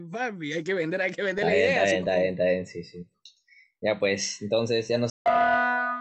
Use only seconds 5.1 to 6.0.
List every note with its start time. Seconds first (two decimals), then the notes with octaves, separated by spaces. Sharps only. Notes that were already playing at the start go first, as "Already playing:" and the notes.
5.26 B3 E5 F5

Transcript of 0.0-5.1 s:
papi, hay que vender, hay que vender Está la bien, idea. está bien, está bien, está bien, sí, sí. Ya pues, entonces ya nos